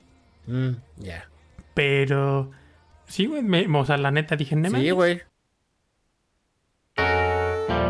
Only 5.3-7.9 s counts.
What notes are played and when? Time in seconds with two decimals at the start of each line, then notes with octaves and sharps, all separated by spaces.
6.98 F2 C#4 F#4 A4 A#4 D#5 G#5
7.69 D#2 A#2 F3 G3 E5 F5